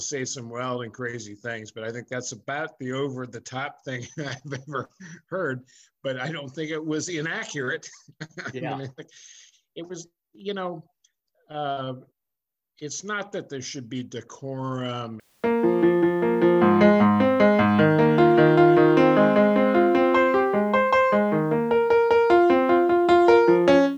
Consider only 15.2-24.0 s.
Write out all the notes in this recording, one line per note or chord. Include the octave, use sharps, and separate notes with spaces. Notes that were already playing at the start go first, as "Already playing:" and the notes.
A#3
F3
F3
F3
A#3
F3
G#2
G#3
G#2
C4
G#3
G#2
D#3
A#3
F4
D#3
F4
D#3
C4
G#3
G#3
C4
F4
C4
C5
G4
G#3
C5
C5
G#3
D#3
A#3
A#4
A#4
A#4
F4
C4
F4
F4
F4
A#4
F3
C#4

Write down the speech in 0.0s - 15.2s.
say some wild and crazy things, but I think that's about the over the top thing I've ever heard. But I don't think it was inaccurate. Yeah. I mean, it was, you know, uh, it's not that there should be decorum